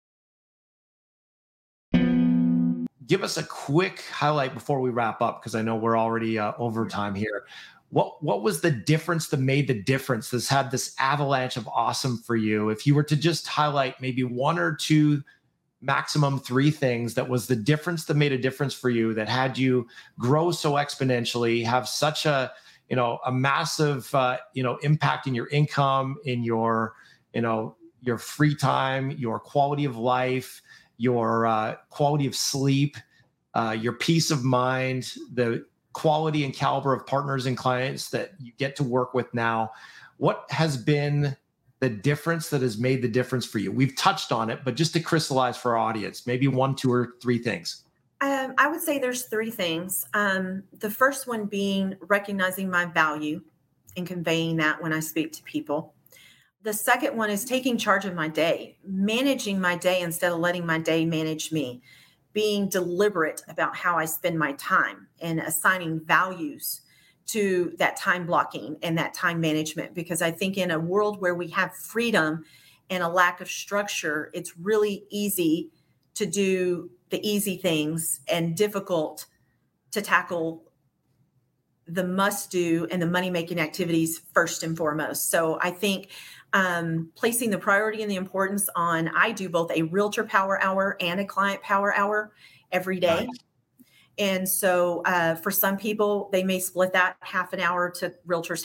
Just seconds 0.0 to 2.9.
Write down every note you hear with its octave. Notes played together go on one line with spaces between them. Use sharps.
F3 B3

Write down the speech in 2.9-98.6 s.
give us a quick highlight before we wrap up because i know we're already uh, over time here. What what was the difference that made the difference that's had this avalanche of awesome for you? If you were to just highlight maybe one or two maximum three things that was the difference that made a difference for you that had you grow so exponentially have such a you know a massive uh, you know impact in your income in your you know your free time your quality of life your uh, quality of sleep uh, your peace of mind the quality and caliber of partners and clients that you get to work with now. What has been the difference that has made the difference for you? We've touched on it, but just to crystallize for our audience, maybe one, two, or three things. Um, I would say there's three things. Um, the first one being recognizing my value and conveying that when I speak to people. The second one is taking charge of my day, managing my day instead of letting my day manage me being deliberate about how I spend my time and assigning values to that time blocking and that time management. Because I think in a world where we have freedom and a lack of structure, it's really easy to do the easy things and difficult to tackle the must do and the money making activities first and foremost. So I think um, placing the priority and the importance on I do both a realtor power hour and a client power hour every day. Right. And so uh, for some people, they may split that half an hour to realtors,